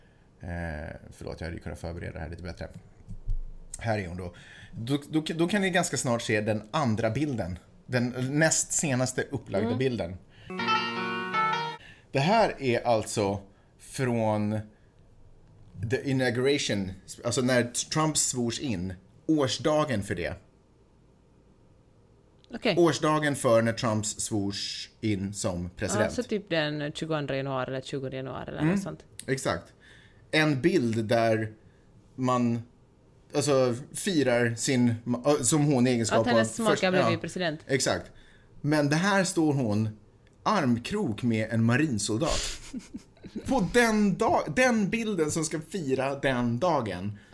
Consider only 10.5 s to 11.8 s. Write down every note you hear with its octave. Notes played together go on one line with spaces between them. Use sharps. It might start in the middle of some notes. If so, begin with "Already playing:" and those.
Already playing: F#3
A#2 A#4
A4
A#4
F#3
D#3 A4
A#4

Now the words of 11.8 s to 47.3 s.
Det här är alltså från the inauguration, alltså när Trump svors in. Årsdagen för det. Okej. Årsdagen för när Trump svors in som president. Alltså typ den 22 januari eller 20 januari eller Mm. något sånt. Exakt. En bild där man alltså, firar sin, som hon i egenskap Att hennes av... maka blev ja, president. Exakt. Men det här står hon armkrok med en marinsoldat. På den, dag, den bilden som ska fira den dagen